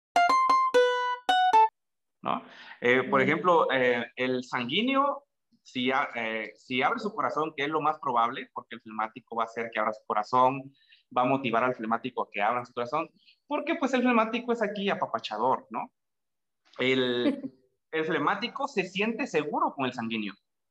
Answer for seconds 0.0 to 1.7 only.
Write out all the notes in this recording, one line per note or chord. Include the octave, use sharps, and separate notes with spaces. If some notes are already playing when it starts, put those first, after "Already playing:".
F5
C6
C6
B4
F#5
A4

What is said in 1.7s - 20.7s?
¿no? Eh, por ejemplo, eh, el sanguíneo si, eh, si abre su corazón, que es lo más probable, porque el flemático va a hacer que abra su corazón, va a motivar al flemático a que abra su corazón, porque pues el flemático es aquí apapachador, ¿no? El, el flemático se siente seguro con el sanguíneo.